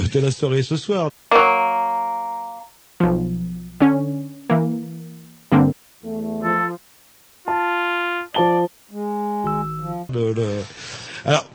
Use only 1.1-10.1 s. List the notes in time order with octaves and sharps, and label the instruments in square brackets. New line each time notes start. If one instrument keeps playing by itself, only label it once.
[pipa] F#3 A#3
[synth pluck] B1 F3
D3 C#4
E3 A#3
G2 D3 A#3 C4
[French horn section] E2 A3
[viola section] F3 [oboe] A4
[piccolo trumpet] F4 [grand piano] A5
[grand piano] F3 A5 G7 [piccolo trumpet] D5
[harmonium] G#3
[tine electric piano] G#1 D#3 E6
[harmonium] F3